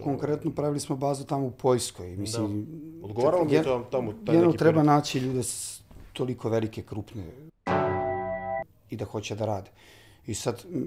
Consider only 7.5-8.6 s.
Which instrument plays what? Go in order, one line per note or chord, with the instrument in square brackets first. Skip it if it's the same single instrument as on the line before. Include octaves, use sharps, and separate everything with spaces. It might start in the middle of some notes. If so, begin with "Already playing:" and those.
[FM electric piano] G1 G5 B5 [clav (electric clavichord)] F#2 B2 D3 [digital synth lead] F#3 [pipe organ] E5